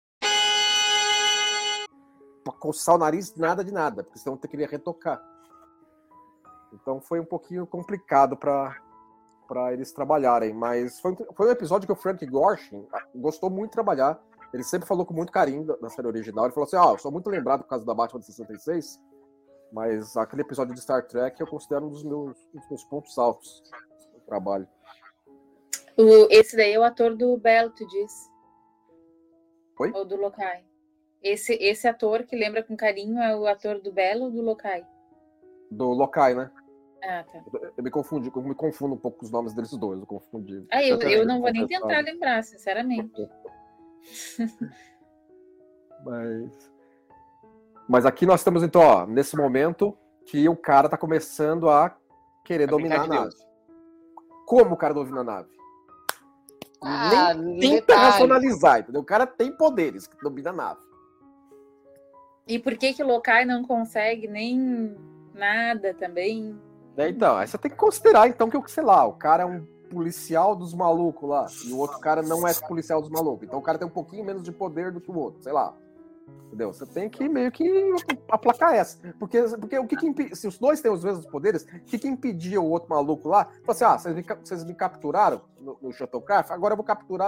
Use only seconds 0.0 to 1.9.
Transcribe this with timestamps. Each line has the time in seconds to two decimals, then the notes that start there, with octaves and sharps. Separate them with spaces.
0.22 G#4 F#6